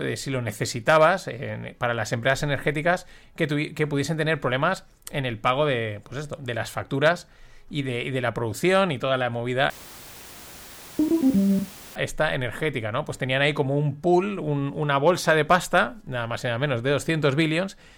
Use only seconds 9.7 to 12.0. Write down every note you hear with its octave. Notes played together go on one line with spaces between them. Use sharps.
D#4
E4
C4
G3